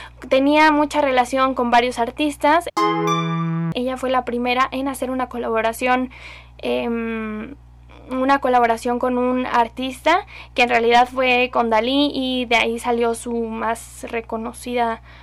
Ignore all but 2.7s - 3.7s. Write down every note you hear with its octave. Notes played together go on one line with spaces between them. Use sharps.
E3 G#4 C6
D6